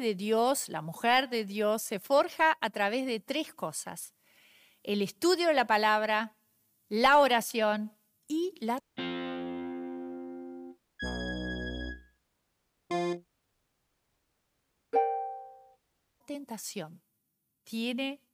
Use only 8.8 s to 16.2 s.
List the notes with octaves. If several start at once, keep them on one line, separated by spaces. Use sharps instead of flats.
C4 F4 C5
B1 G#6
F3 F4
A#4 C5 D5 G5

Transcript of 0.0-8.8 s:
de Dios, la mujer de Dios, se forja a través de tres cosas. El estudio de la palabra, la oración y la